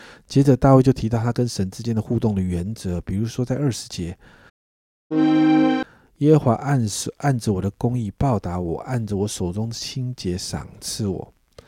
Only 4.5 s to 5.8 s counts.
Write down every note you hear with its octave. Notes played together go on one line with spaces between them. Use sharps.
D#3 C4 G5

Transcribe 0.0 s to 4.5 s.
接着大卫就提到他跟神之间的互动的原则，比如说在二十节。